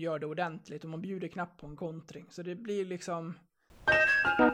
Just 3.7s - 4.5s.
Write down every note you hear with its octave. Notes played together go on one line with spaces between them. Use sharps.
D#5 G6 E7
G#6
G#5 F6
B3 D#4